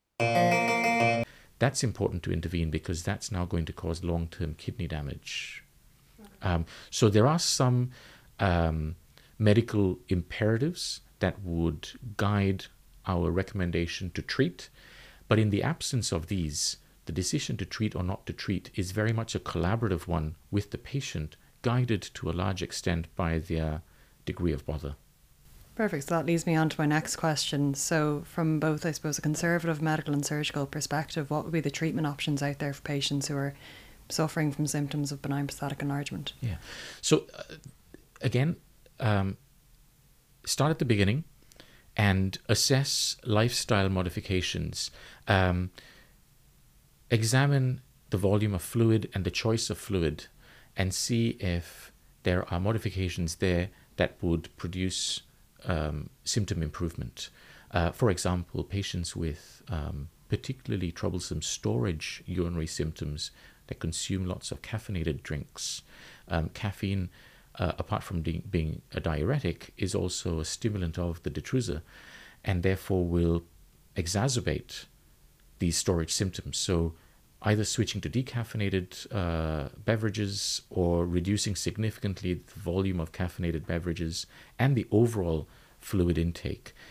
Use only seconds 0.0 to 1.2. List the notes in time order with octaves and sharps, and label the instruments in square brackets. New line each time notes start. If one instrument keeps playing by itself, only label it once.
[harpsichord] A#2
F3
A#3
A#3
A#3
A#2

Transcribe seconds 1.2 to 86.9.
that's important to intervene because that's now going to cause long term kidney damage. Um, so there are some um, medical imperatives that would guide our recommendation to treat. But in the absence of these, the decision to treat or not to treat is very much a collaborative one with the patient, guided to a large extent by their degree of bother. Perfect. So that leads me on to my next question. So, from both, I suppose, a conservative medical and surgical perspective, what would be the treatment options out there for patients who are suffering from symptoms of benign prostatic enlargement? Yeah. So, uh, again, um, start at the beginning and assess lifestyle modifications. Um, examine the volume of fluid and the choice of fluid and see if there are modifications there that would produce um, symptom improvement. Uh, for example, patients with um, particularly troublesome storage urinary symptoms that consume lots of caffeinated drinks. Um, caffeine, uh, apart from being a diuretic, is also a stimulant of the detrusor and therefore will exacerbate these storage symptoms. So, either switching to decaffeinated uh, beverages or reducing significantly the volume of caffeinated beverages and the overall fluid intake